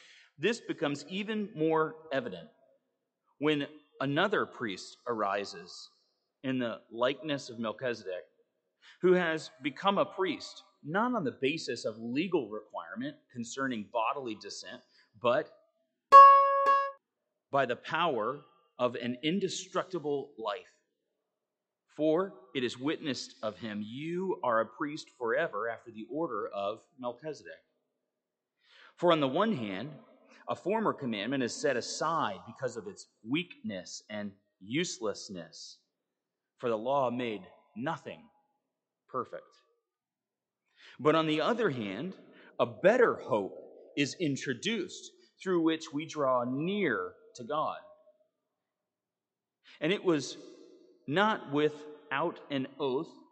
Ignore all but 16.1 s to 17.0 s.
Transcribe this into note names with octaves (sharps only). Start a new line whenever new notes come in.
C#5
C#5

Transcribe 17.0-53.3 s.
by the power of an indestructible life. For it is witnessed of him, you are a priest forever after the order of Melchizedek. For on the one hand, a former commandment is set aside because of its weakness and uselessness, for the law made nothing perfect. But on the other hand, a better hope is introduced through which we draw near to God. And it was not without an oath,